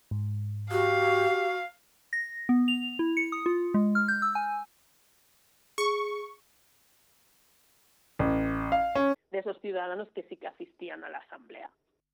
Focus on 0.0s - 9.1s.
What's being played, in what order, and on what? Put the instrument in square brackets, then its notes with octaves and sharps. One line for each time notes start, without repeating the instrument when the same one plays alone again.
[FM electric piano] G#2
[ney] F#4 [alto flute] G4 [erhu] F5
[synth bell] A#6
B3
F7
E4
C#7
D#6
F4
G#3
F6
G6
E6
G#5
[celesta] G#4 [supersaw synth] C#6
[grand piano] A1
F5
C#4